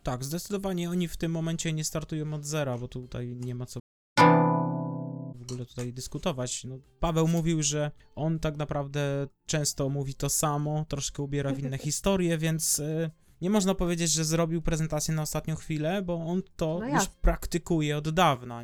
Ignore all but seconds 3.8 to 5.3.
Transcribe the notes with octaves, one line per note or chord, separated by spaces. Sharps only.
C3 E3 B3 D4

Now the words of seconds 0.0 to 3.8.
Tak, zdecydowanie oni w tym momencie nie startują od zera, bo tutaj nie ma co